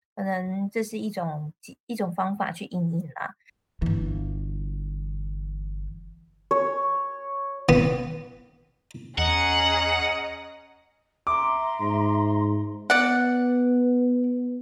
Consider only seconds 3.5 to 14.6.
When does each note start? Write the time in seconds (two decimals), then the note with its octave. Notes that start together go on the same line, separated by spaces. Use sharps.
3.82 G1 E3
6.51 C#5
7.69 B3
9.18 E2 C#4 G#4 D#5 F#5 A#5
11.27 E5 A#5 C6 D6
11.80 G#2
12.90 B3 D5 F#5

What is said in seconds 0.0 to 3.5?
可能这是一种一种方法去应应啦，